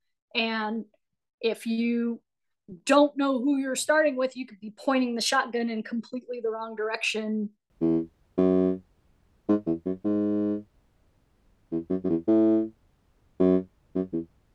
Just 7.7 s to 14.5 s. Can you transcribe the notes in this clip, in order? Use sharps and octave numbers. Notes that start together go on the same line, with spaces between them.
E2
F#2
G#2
E2
F#2
G#2
E2
F#2
F#2
E2
A2
F#2
F#2
E2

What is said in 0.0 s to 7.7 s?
And if you don't know who you're starting with, you could be pointing the shotgun in completely the wrong direction